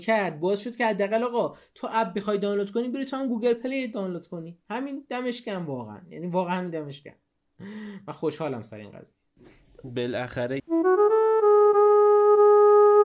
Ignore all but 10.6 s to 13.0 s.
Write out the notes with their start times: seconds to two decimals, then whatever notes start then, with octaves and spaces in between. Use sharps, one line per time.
10.70 E4
10.84 F#4
10.97 G#4
11.09 A4
11.41 G#4
11.74 G#4
12.37 G#4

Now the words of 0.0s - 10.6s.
کرد باعث شد که حداقل آقا تو اپ بخوای دانلود کنی بری تو هم گوگل پلی دانلود کنی. همین دمش گرم واقعا. یعنی واقعا همین دمش گرم من خوشحالم سر این قضیه. بالاخره